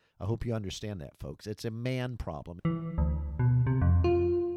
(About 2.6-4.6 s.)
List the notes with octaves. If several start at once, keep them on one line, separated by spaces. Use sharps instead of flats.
E3
D2
B2
C3
F2
F4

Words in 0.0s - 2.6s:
I hope you understand that, folks. It's a man problem.